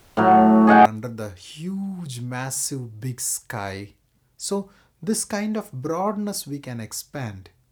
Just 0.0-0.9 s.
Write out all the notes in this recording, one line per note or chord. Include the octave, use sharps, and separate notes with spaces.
A2 F#3
G#4 D#5 F#5 G5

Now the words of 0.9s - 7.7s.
under the huge massive big sky so this kind of broadness we can expand.